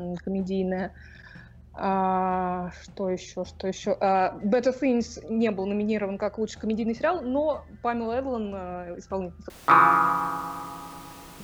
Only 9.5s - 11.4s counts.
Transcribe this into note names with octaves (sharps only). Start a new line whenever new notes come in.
C#3 E3 F3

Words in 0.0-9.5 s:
комедийная. А, что еще, что еще? А, Better Things не был номинирован как лучший комедийный сериал, но Памела Эдлан, э, исполнительница